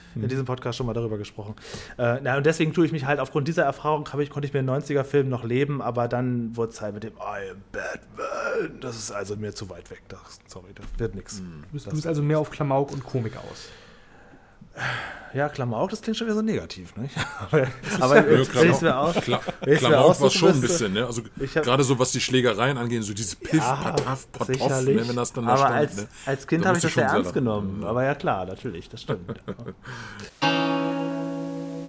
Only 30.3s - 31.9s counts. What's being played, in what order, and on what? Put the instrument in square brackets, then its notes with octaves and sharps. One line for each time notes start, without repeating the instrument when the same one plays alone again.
[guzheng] E3 C#4 D#4